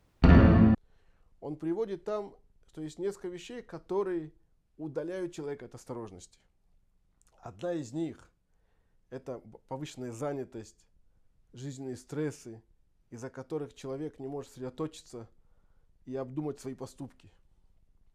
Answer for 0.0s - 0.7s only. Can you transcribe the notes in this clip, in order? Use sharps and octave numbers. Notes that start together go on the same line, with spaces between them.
E2
F2
A2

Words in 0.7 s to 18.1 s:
он приводит там, что есть несколько вещей, которые удаляют человека от осторожности. Одна из них– это повышенная занятость, жизненные стрессы, из-за которых человек не может сосредоточиться и обдумать свои поступки.